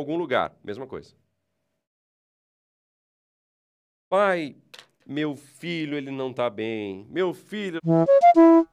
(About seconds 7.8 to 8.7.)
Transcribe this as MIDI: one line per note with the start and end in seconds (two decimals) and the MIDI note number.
7.85 8.05 52
8.07 8.18 73
8.22 8.30 77
8.36 8.58 64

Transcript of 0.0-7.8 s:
algum lugar. Mesma coisa. Pai, meu filho ele não está bem, meu filho